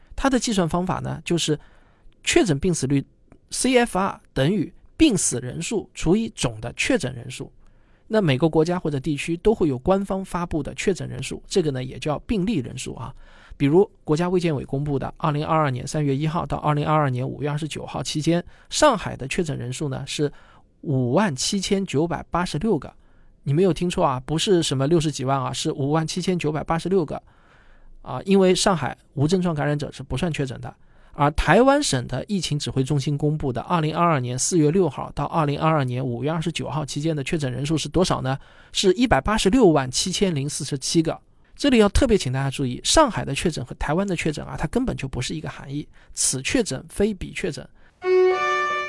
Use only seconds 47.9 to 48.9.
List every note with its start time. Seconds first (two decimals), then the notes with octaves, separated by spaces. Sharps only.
48.03 F#4
48.34 D5